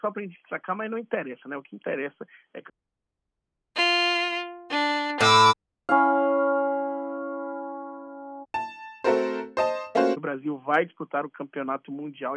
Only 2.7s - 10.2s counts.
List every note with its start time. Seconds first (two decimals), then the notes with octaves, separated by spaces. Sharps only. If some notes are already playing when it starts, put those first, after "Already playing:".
3.76 F4
4.71 D4
5.21 A2 D6 E6
5.89 C#4 E4 F5
8.54 A5
9.04 A3 C4 F#4 A4 A#4 C5
9.57 C5 D#5 A5
9.95 A3 A#3 C#4 F4 F#4 C5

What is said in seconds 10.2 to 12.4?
o Brasil vai disputar o campeonato mundial